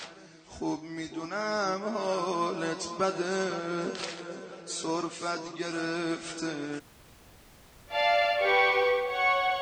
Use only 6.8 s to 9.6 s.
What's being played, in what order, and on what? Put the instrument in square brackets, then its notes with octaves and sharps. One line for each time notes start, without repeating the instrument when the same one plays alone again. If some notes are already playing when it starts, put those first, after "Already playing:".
[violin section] D5 F5 A5
G4 B4 C#6
C#5 F#5 C#6